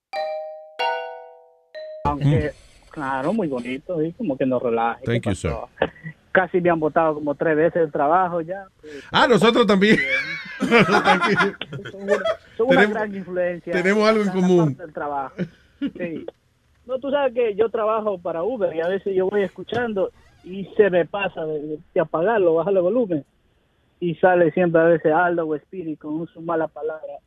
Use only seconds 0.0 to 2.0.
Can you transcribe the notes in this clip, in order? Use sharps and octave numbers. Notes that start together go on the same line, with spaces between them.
D#5 G5
B4 E5 F#5 G5 A#5
D#5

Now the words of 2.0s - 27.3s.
Aunque, claro, muy bonito, y como que nos relaje. Thank ¿Qué you, sir. Casi me han votado como tres veces el trabajo ya. Ah, nosotros también. Son una, son una Tenemos- gran influencia. tenemos algo en común. del trabajo. Sí. No, tú sabes que yo trabajo para Uber y a veces yo voy escuchando y se me pasa de, de apagarlo, bajarle el volumen. Y sale siempre a veces Aldo o Spirit con su mala palabra.